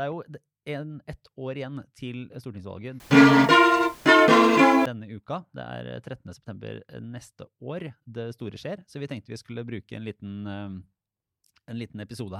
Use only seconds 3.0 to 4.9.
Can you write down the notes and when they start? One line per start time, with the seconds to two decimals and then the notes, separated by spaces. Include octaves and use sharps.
3.11 C3 A3 A#3
3.49 E4 F4 A#4
4.06 D#4 F4 A4
4.28 A3 E4
4.57 C4 E4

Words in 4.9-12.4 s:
denne uka. Det er 13. september neste år det store skjer. Så vi tenkte vi skulle bruke en liten, eh, en liten episode